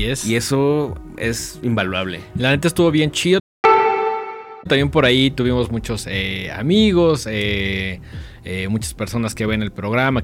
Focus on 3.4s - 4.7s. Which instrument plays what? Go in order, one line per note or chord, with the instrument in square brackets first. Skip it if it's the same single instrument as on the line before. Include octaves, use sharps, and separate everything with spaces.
[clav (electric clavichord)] G4 A4